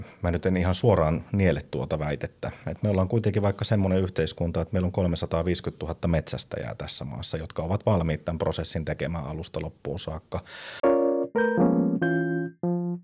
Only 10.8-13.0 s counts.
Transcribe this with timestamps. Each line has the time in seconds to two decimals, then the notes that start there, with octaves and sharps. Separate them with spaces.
10.83 C#4 F4 A#4 C#5 D5
11.35 A3 A#4 B4 A#5 G6
11.58 F3 G3 G#3 A#3 B3 C#4
12.02 E3 C#4 F4 G6
12.63 F3